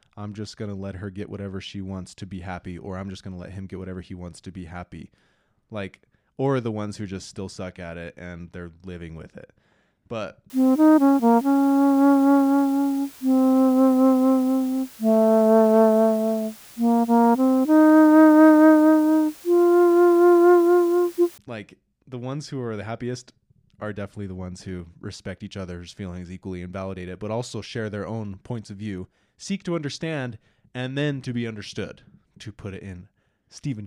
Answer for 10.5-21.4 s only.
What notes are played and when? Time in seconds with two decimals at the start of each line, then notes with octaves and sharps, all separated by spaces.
10.54 C4
10.77 D#4
11.00 C#4
11.21 A#3
11.43 C#4
13.22 C4
15.00 A3
16.78 A#3
17.07 A#3
17.37 C4
17.67 D#4
19.46 F4
21.18 F4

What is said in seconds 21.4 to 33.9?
like the ones who are the happiest are definitely the ones who respect each other's feelings equally and validate it, but also share their own points of view, seek to understand, and then to be understood, to put it in Stephen